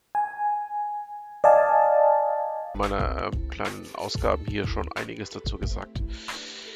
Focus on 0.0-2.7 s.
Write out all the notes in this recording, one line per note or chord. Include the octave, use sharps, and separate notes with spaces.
G#5
D5 D#5 F5 G#5 A5